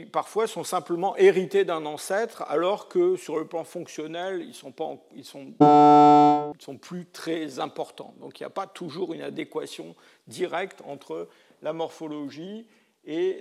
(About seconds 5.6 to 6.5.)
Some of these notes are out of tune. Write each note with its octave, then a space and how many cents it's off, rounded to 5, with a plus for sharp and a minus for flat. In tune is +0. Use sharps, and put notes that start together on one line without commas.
D3 +10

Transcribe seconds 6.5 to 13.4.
sont, plus très importants. Donc il n'y a pas toujours une adéquation directe entre la morphologie et